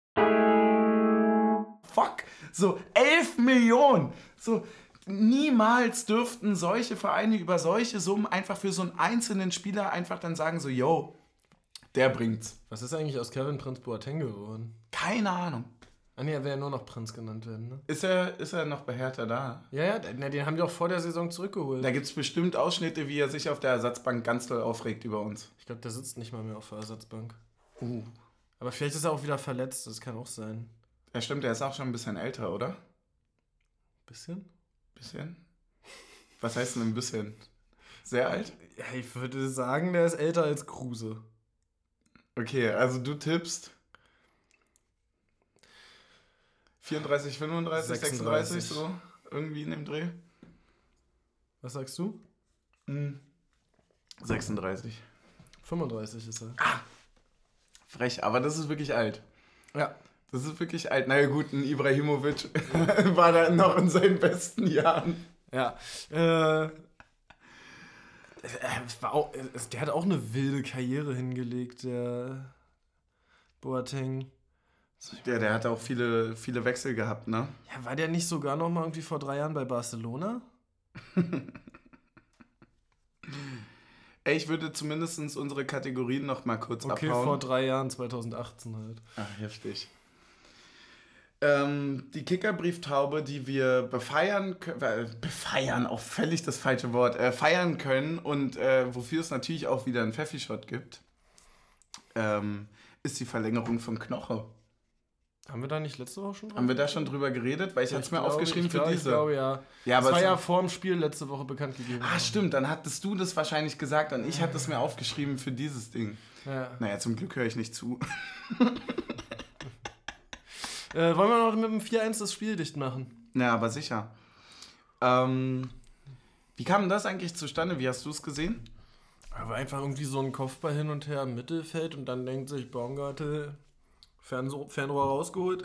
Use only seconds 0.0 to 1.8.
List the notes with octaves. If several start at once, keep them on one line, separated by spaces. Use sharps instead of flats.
G#3 A3 E4 G4 G#4